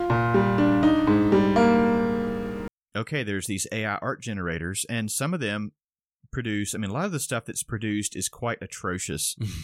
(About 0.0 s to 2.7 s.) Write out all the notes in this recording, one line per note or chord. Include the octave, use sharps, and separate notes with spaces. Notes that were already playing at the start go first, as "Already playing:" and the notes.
Already playing: F4
A#2
G3
D4
D#4
G#2
G3
A#3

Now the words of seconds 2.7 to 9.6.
okay, there's these AI art generators, and some of them produce. I mean, a lot of the stuff that's produced is quite atrocious.